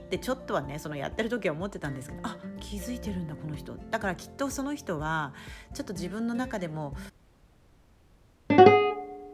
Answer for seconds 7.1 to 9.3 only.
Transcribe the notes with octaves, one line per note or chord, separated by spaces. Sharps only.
D4
F#4
G#4